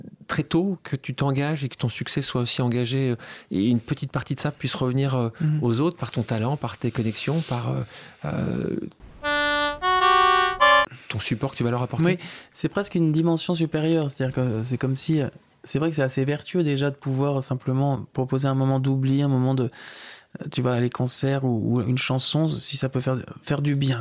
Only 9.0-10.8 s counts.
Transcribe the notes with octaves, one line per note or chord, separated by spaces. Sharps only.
D4
F#4
F#4 G4
C#4 D5 C6